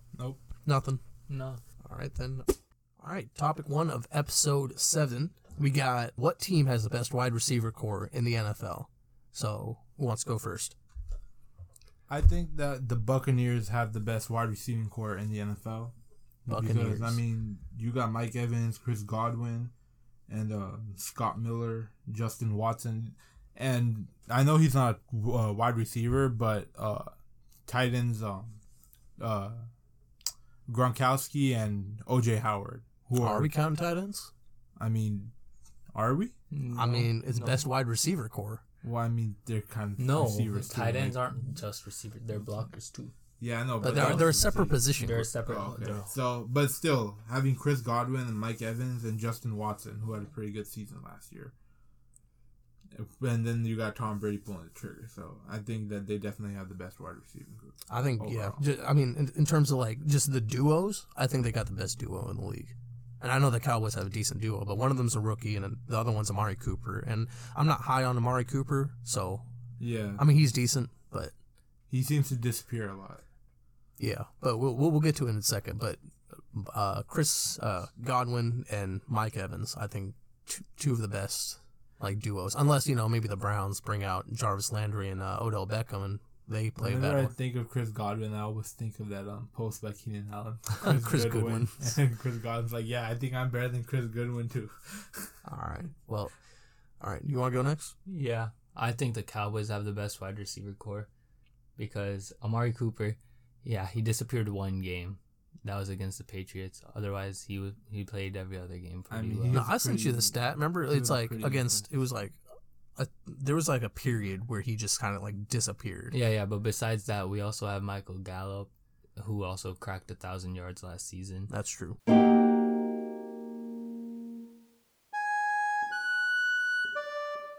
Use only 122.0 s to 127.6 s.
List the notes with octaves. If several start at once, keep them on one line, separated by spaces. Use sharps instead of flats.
A#3 C4 D#4 F#4 G4
G#5
F#6
D5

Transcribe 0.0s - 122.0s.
Nope. Nothing. No. All right, then. All right, topic one of episode seven. We got what team has the best wide receiver core in the NFL? So, who wants to go first? I think that the Buccaneers have the best wide receiving core in the NFL. Buccaneers. Because, I mean, you got Mike Evans, Chris Godwin, and uh, Scott Miller, Justin Watson. And I know he's not a uh, wide receiver, but uh, tight ends, um, uh, Gronkowski and OJ Howard. Who Are are, we counting tight ends? I mean, are we? I mean, it's best wide receiver core. Well, I mean, they're kind of No, receivers. too, tight ends like- aren't just receivers; they're blockers too. Yeah, I know, But they're, they're a separate position. They're a separate. Oh, okay. they're- So, but still, having Chris Godwin and Mike Evans and Justin Watson, who had a pretty good season last year, and then you got Tom Brady pulling the trigger. So, I think that they definitely have the best wide receiving group. I think, yeah. overall. Ju- I mean, in, in terms of like just the duos, I think they got the best duo in the league. And I know the Cowboys have a decent duo, but one of them's a rookie and the other one's Amari Cooper. And I'm not high on Amari Cooper, so Yeah, I mean he's decent, but he seems to disappear a lot. Yeah, but we'll we'll, we'll get to it in a second. But uh, Chris uh, Godwin and Mike Evans, I think two, two of the best like duos. Unless you know maybe the Browns bring out Jarvis Landry and uh, Odell Beckham and they play Whenever I better. think of Chris Godwin, I always think of that um, post by Keenan Allen. Chris Goodwin. and Chris Godwin's like, yeah, I think I'm better than Chris Goodwin too. All right. Well, all right. You want to go next? Yeah, I think the Cowboys have the best wide receiver core because Amari Cooper, yeah, he disappeared one game. That was against the Patriots. Otherwise, he was he played every other game I pretty mean, well. No, was I sent you the stat. Remember, it's like pretty against. It was like. A, there was like a period where he just kind of like disappeared. Yeah, yeah, but besides that, we also have Michael Gallup, who also cracked a thousand yards last season That's true.